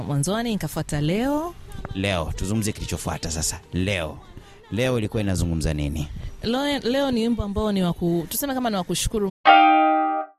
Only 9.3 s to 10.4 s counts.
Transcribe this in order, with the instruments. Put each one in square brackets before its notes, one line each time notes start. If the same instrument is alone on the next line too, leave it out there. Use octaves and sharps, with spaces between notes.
[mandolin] D#4 G4 F5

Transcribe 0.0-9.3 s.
mwanzoni, nikafuata leo Leo tuzungumzie kilichofuata sasa. Leo leo ilikuwa inazungumza nini? Leo, leo ni wimbo ambao ni waku, tuseme kama ni wakushukuru